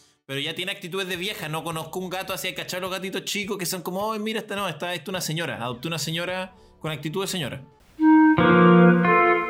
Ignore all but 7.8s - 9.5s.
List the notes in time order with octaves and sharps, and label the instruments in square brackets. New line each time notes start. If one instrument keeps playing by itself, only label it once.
[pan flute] D#4
[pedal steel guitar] F3 A#3 [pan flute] B4
[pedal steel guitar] F4 [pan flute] A4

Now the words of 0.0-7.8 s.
Pero ya tiene actitudes de vieja, no conozco un gato así, cachar los gatitos chicos que son como, oh, mira, esta no, esta, es una señora. Adopté una señora con actitud de señora.